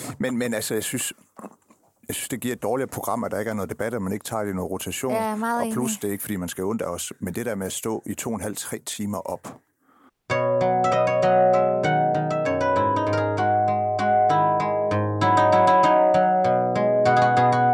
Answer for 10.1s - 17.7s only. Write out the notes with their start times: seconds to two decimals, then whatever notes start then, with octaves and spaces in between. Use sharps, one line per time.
10.30 B2 C#5
10.61 F#3
10.84 E5
10.92 B2 D#5
11.07 C#5
11.22 F#3 D#5
11.53 G#3 E5
11.83 D#3 F#5
12.14 D#3
12.30 E5
12.45 F#2 C#5
12.61 B4
12.76 G#2 E4
12.96 D#4
13.07 G#2
13.13 G#4 A#4
13.37 G#3 F#4
13.68 G#3
13.99 G#3 F#4
14.29 D#3 E4
14.60 G#3
14.91 G#2
15.21 F#3 E4
15.37 D#4
15.52 F#3 E4
15.67 E4
15.83 F#3 D#4
16.14 F#3
16.44 B2
16.75 G#3
17.05 B2 F#4
17.17 G#4
17.22 F#4
17.37 B2 G#4
17.52 F#4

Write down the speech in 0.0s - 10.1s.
Men, men altså, jeg synes, jeg synes, det giver et dårligere program, at der ikke er noget debat, at man ikke tager det i noget rotation. Ja, er og plus, enig. det er ikke, fordi man skal undre os, men det der med at stå i to og en halv, tre timer op,